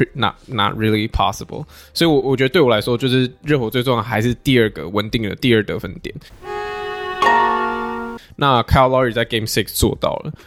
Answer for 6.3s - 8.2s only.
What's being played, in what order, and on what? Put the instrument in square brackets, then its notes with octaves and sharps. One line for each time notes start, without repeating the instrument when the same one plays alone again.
[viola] F#4 [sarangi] G#4
[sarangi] A#3 [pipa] G#4 F5 A#5 [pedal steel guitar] A5 C#6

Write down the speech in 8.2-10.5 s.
那 Kyle Lowry 在 Game Six 做到了，